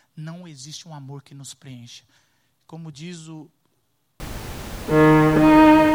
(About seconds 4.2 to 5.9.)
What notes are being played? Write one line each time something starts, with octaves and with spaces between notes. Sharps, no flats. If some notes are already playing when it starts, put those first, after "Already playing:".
D#3
D#4